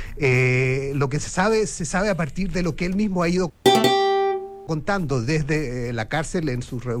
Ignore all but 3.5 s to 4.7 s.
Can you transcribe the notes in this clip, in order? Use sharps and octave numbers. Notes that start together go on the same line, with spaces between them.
G4
A3
G4